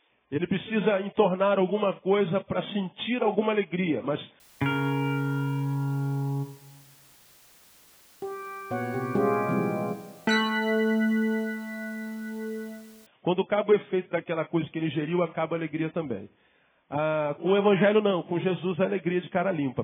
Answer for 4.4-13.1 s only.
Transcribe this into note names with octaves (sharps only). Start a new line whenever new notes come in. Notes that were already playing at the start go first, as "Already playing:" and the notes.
C#3 A#4
G4
A#2 B3 F#4 C#5 F#5
C3 G4
G3 G#3 C#4 F4 G4 G#4
C3 E3 F3 G3 G#3 C4
A3 F#6 B6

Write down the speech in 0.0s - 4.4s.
Ele precisa entornar alguma coisa para sentir alguma alegria, mas